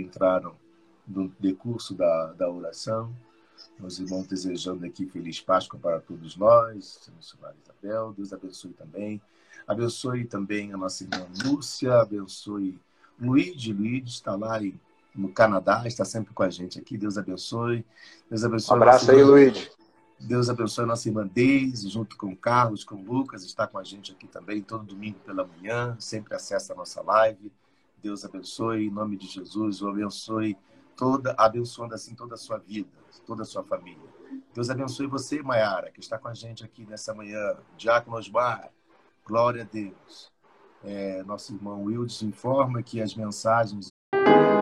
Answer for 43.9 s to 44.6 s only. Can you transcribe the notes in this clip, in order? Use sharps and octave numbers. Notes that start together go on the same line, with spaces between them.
G4
D#3 G#3 B3 G#4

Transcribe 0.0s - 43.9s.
entraram no decurso da, da oração. Meus irmãos desejando aqui feliz Páscoa para todos nós. Senhora Isabel, Deus abençoe também. Abençoe também a nossa irmã Lúcia, abençoe Luiz. Luiz está lá no Canadá, está sempre com a gente aqui. Deus abençoe. Deus abençoe. Um abraço aí, Luiz. Deus abençoe a nossa irmã Deise, junto com o Carlos, com o Lucas, está com a gente aqui também, todo domingo pela manhã, sempre acessa a nossa live. Deus abençoe, em nome de Jesus, o abençoe toda, abençoando assim toda a sua vida, toda a sua família. Deus abençoe você, Maiara, que está com a gente aqui nessa manhã. Diácono Osmar, glória a Deus. É, nosso irmão Wildes informa que as mensagens